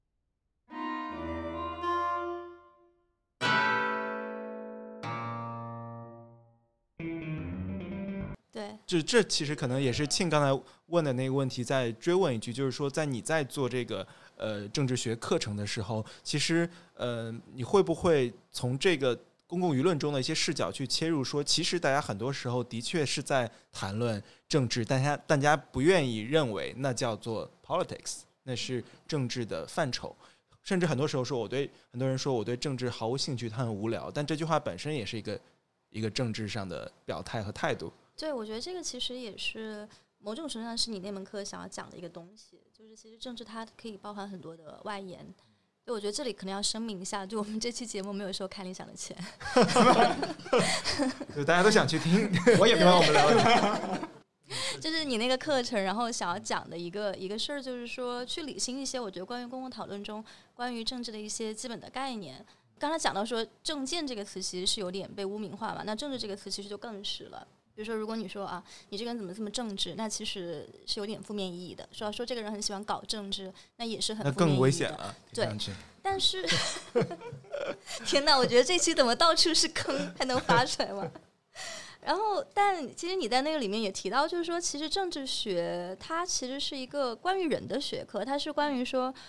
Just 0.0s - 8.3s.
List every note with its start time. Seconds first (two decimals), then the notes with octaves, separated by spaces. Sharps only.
0.69 B3 D#4 F4
1.12 E2 D5
1.53 F4
1.82 F4 D5
3.41 A3 C#4 G4 B4 E5 G5
5.03 A#2
7.00 E3
7.21 D#3
7.38 F2
7.53 F#2
7.68 G3
7.80 F3
7.91 G3
8.08 G3
8.20 G1